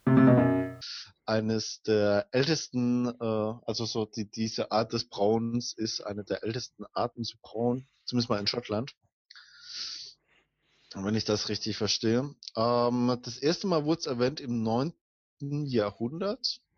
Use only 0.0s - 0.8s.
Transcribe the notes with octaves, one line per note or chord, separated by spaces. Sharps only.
C3
C3
B2
F#2